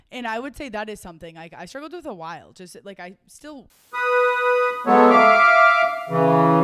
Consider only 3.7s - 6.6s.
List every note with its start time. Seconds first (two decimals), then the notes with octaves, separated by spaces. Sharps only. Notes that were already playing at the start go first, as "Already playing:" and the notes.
3.94 B4 D#6
4.86 F#3 G#3 B3 A4 C#5
5.10 E5 F5 D6 F6
6.09 C#3 E3